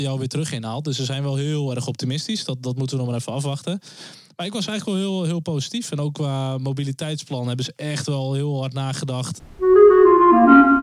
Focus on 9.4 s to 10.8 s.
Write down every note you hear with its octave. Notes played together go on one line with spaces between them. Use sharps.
F#4
G#4
F#4
F4
F4
A#3
C#4
C#4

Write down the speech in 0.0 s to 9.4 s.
hij jou weer terug inhaalt. Dus ze zijn wel heel erg optimistisch. Dat, dat moeten we nog maar even afwachten. Maar ik was eigenlijk wel heel, heel positief. En ook qua mobiliteitsplan hebben ze echt wel heel hard nagedacht.